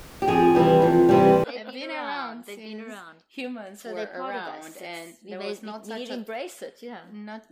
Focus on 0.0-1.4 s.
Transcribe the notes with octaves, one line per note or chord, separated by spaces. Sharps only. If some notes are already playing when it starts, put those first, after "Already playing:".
G4
F2 G#4
C3 E3 G3
F2
C3 E3 G3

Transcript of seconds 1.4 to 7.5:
They've been, around. They've been around. Humans So were around, and we there was not such a embrace it. Yeah. not